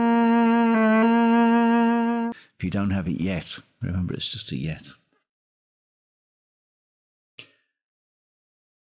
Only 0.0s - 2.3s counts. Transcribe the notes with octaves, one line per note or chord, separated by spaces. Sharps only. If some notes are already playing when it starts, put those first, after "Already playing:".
Already playing: A#3
A3
A#3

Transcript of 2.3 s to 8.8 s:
If you don't have it yet, remember it's just a yet.